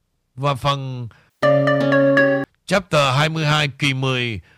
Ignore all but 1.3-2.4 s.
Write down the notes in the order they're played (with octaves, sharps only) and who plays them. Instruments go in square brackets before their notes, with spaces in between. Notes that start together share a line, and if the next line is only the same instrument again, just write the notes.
[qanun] C#3 [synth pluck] D5
[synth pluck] D5
[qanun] C#4
[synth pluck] C#5
[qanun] G4 [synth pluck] C#5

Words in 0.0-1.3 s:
Và phần